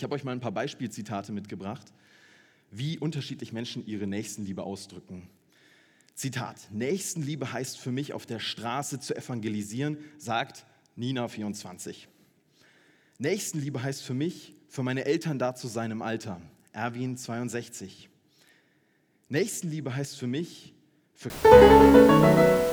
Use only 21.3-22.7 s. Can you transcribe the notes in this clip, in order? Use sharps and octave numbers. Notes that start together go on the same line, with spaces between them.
A4
C#2 B4
G#4
C#4 A4
C#4 A4
A3 B4
D#3 C#5
F#3 E5
B3 E5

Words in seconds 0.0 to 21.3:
habe euch mal ein paar Beispielzitate mitgebracht, wie unterschiedlich Menschen ihre Nächstenliebe ausdrücken. Zitat: Nächstenliebe heißt für mich, auf der Straße zu evangelisieren, sagt Nina 24. Nächstenliebe heißt für mich, für meine Eltern da zu sein im Alter, Erwin 62. Nächstenliebe heißt für mich, für